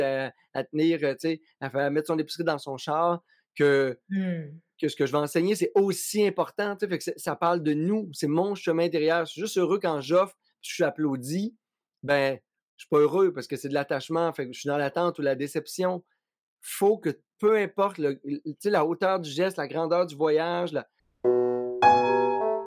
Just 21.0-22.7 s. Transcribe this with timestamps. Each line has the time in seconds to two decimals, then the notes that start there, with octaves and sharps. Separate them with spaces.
21.24 B2 F#4
21.82 B2 G#5
22.03 G4 A#5
22.40 A3